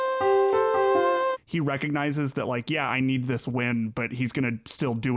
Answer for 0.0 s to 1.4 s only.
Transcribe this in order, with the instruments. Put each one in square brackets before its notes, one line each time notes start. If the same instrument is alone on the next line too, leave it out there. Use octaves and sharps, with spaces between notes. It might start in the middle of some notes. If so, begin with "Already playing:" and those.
Already playing: [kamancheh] C5
[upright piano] G4
[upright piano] A4 [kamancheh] C5
[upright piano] G4
F4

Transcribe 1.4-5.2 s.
he recognizes that like, yeah, I need this win, but he's gonna still do